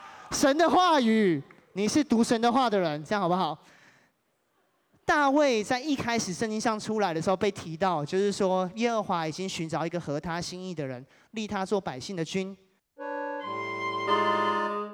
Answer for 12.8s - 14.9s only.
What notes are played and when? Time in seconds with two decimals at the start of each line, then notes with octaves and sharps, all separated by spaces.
12.99 D4 B4 C#5
13.44 A2 G3 C6
14.08 G#3 D#4 F4 D5